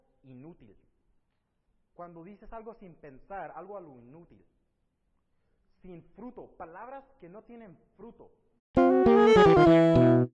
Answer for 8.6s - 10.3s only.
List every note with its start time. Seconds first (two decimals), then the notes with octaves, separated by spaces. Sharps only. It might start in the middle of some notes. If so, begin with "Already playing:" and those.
8.77 C4 F4
8.91 F#4
9.06 A#3 G4
9.17 G#4
9.26 A4
9.36 F#3 G#4
9.46 E3 G4
9.57 D#3 F4
9.66 E3 E4
9.95 B2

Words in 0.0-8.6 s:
inútil. Cuando dices algo sin pensar, algo a lo inútil. Sin fruto, palabras que no tienen fruto,